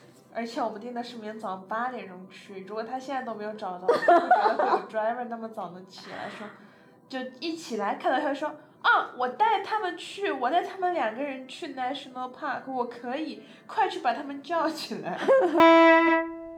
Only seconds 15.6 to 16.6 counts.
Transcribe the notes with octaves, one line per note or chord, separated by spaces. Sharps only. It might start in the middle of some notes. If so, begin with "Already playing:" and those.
Already playing: E4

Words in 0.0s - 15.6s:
而且我们定的是明天早上八点钟去，如果他现在都没有找到，我不觉得会有 driver 那么早能起来说，就一起来看到他说啊，我带他们去，我带他们两个人去 National Park，我可以，快去把他们叫起来。